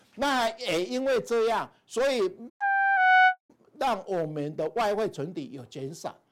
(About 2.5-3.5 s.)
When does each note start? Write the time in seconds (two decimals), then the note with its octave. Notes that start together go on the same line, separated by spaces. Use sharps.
2.62 G5
2.97 F#5